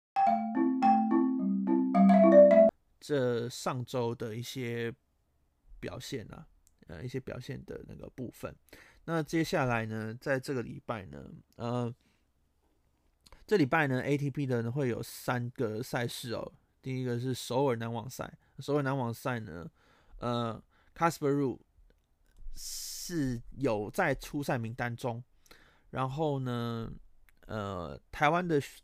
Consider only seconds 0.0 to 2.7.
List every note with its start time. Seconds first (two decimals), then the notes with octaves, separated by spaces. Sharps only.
0.16 G5
0.27 A3 F5
0.55 C4 E4
0.82 A3 G5
1.11 C4 E4
1.39 G3
1.67 C4 E4
1.94 G3 F5
2.09 F5
2.14 E5
2.23 C4 E4
2.32 D5
2.51 A3 E5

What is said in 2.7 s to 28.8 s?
这上周的一些表现啊，呃，一些表现的那个部分。那接下来呢，在这个礼拜呢，呃，这礼拜呢，ATP 的呢会有三个赛事哦。第一个是首尔男网赛，首尔男网赛呢，呃，Casper Ruud 是有在出赛名单中，然后呢，呃，台湾的。